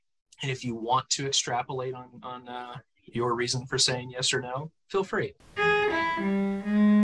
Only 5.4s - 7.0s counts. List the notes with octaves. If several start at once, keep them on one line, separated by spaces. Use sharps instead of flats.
G#4
E4
G3
G#3